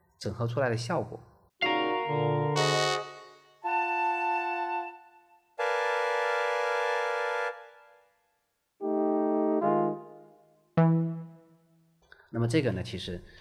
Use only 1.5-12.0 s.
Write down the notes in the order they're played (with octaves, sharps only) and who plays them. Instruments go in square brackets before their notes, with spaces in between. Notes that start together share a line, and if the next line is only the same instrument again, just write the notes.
[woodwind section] A#2 C#3 D#4 [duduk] F#4 [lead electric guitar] A#4 F5
[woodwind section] A#2 [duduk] D3
[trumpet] F#4 [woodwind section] G#4 C5 D#5
[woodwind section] F4 F#5 A5
[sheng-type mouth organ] A#4 B4 D5 F5 G#5 A5
[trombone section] A3 D#4 G4
D#3 G#3 F4
[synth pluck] E3